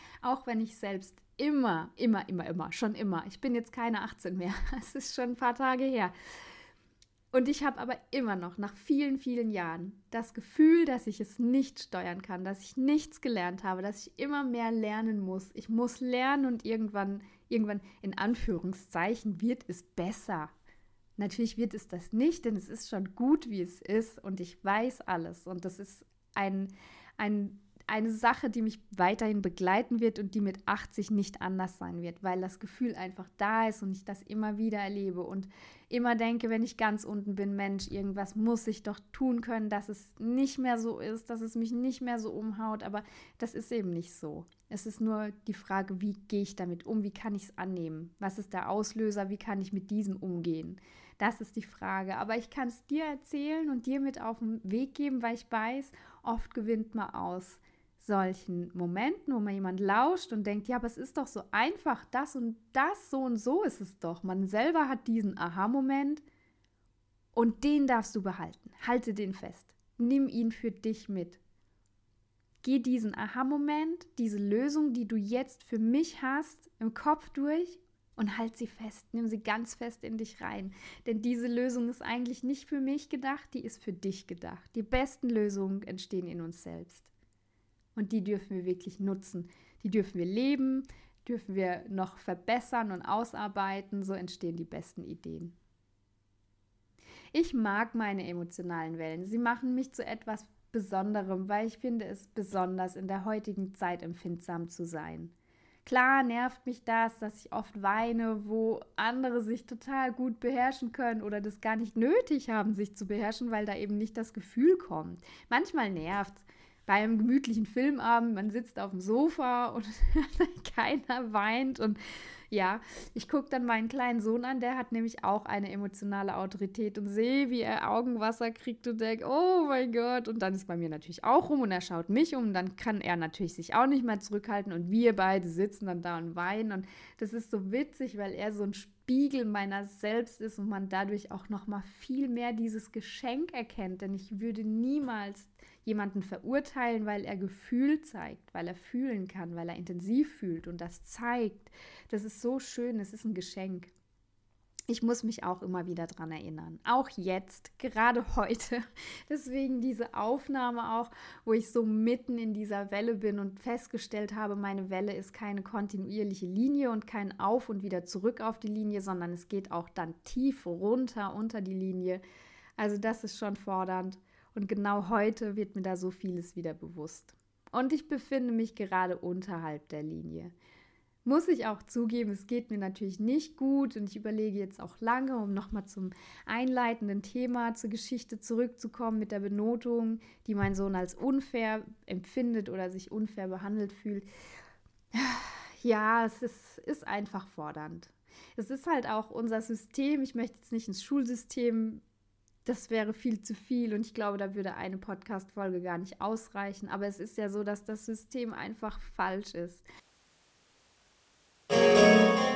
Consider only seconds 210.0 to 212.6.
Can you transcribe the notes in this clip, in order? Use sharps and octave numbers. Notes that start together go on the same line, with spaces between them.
C#3 F#3 A#3 C#4
A3 B3 C#4 D#4 C#5 D#5
C4